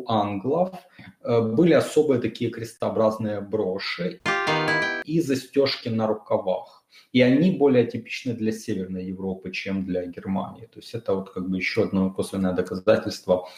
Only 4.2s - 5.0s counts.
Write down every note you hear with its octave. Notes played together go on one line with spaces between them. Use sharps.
F4 G4
D#3 B3 F5
E4
G5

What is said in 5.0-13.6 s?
и застежки на рукавах. И они более типичны для Северной Европы, чем для Германии. То есть это вот как бы еще одно косвенное доказательство